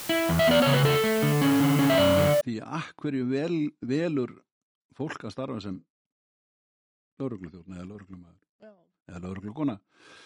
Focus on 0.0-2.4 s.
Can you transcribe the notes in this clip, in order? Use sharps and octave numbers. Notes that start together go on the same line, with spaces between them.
E4
E2
E5
B3 D5
C#3 C#5
B4
A3 A4
A3
D3
C#4
D3
C#4
E5
F#2 D5
D3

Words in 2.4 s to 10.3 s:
því að hverju vel, velur fólk að starfa sem laurugluþjórn eða lauruglumæður eða lauruglugona